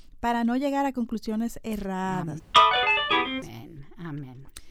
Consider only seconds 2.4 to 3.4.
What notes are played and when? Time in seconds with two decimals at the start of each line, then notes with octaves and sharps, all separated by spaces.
2.56 A4 E5 B5 D6 D#6
2.71 B4 D5 F#5
2.83 G#4 A5
2.97 D5
3.11 B3 E4 G4 G#4
3.25 C4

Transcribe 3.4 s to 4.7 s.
Amén, amén.